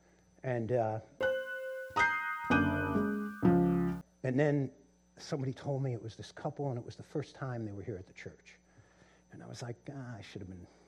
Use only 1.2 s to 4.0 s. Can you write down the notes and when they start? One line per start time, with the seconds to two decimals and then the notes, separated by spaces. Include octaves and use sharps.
1.21 C5 F#6
1.96 A#5 D#6 F#6 G6 C7
2.50 F#1 D3 D6 F#6 G6 D#7
2.95 G#3
3.43 C#2 F3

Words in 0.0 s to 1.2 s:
And, uh,